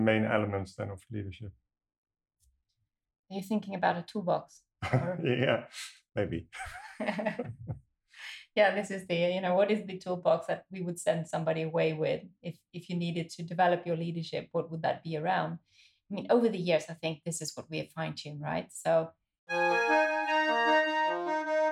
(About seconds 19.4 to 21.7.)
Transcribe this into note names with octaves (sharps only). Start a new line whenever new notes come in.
F3 G#5
A#3
D#4
D#4
D#4 A#5
A#3
D#4
D#4
F3
D#4
D#4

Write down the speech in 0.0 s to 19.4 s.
main elements then of leadership? Are you thinking about a toolbox? Or- yeah, maybe. yeah, this is the you know what is the toolbox that we would send somebody away with if if you needed to develop your leadership? What would that be around? I mean, over the years, I think this is what we have fine tuned, right? So